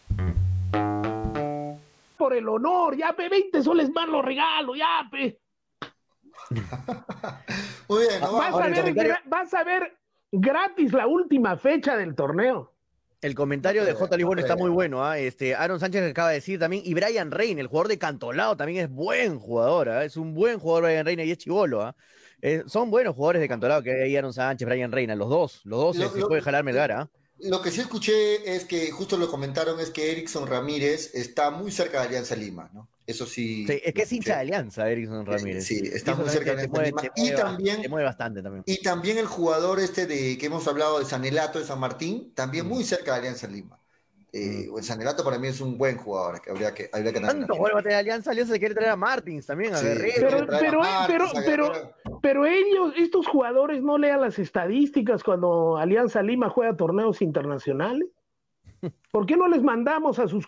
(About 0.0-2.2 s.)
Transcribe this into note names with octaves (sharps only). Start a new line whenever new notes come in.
G#2
F#2
E2
F#2
G#2
A2
C#3
D3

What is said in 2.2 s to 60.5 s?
por el honor, ya, pe, 20 soles más los regalo, ya, pe. Muy bien, vas, a ver, vas a ver gratis la última fecha del torneo. El comentario de J. Lisbon está muy bueno. ¿ah? Este, Aaron Sánchez acaba de decir también. Y Brian Reina, el jugador de Cantolao, también es buen jugador. ¿ah? Es un buen jugador Brian Reina y es chivolo. Eh, son buenos jugadores de Cantolao que hay Aaron Sánchez, Brian Reina. Los dos. Los dos se, puede jalar Melgar. Lo que sí escuché es que justo lo comentaron es que Erickson Ramírez está muy cerca de Alianza Lima, ¿no? Eso sí. es que es hincha de Alianza, Erickson Ramírez. Sí, está muy cerca de Alianza Lima. y también. mueve bastante también. Y también el jugador este de que hemos hablado de Sanelato de San Martín, también muy cerca de Alianza Lima. Eh, mm. Sanelato para mí es un buen jugador que habría que habría que ¿Cuánto jugador va a tener Alianza? Alianza se quiere traer a Martins también, a sí, Pero, pero, pero, pero, pero, ellos, estos jugadores no lean las estadísticas cuando Alianza Lima juega torneos internacionales. ¿Por qué no les mandamos a sus